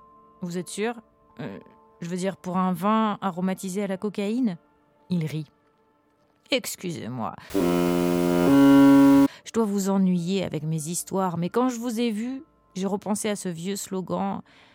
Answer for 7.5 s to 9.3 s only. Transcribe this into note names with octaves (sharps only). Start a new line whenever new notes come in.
G2
F2
C#3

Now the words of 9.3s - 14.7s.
je dois vous ennuyer avec mes histoires, mais quand je vous ai vu, j'ai repensé à ce vieux slogan.